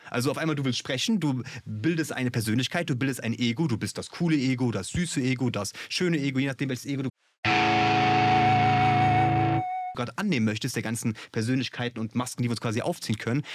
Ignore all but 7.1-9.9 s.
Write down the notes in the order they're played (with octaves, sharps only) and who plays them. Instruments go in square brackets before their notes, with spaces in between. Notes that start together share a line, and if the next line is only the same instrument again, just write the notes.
[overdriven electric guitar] A2 C#3 [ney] F#5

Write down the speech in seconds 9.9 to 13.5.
gerade annehmen möchtest, der ganzen Persönlichkeiten und Masken, die wir uns quasi aufziehen können.